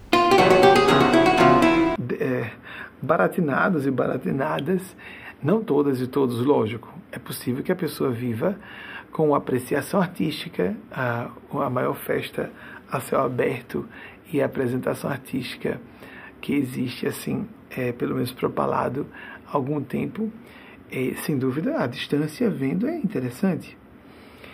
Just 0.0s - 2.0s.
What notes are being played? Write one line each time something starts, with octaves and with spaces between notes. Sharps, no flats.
F4
G4
E2 B2 F#3 F#4
F#4
G4
G#4
E2 C#3 F3 G#4
F#4
E4
F#4
E2 C#3 F3 F4
E4